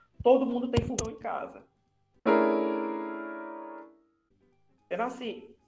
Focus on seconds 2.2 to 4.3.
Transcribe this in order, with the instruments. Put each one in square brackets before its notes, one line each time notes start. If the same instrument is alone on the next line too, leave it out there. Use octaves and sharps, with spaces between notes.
[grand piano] A3 C#4 D4 E4 G#4 A#4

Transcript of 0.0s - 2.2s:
Todo mundo tem fogão em casa.